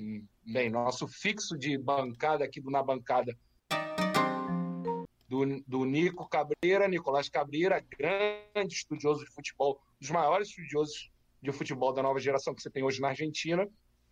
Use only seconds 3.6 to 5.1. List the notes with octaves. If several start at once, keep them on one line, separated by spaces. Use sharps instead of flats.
D#4 D5 E5 G5
F#3 D#4 D5
C4 D4 G4
F3
A#4 A#5